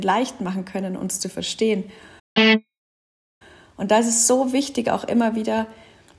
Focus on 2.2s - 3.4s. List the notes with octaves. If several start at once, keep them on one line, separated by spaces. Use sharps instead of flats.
A3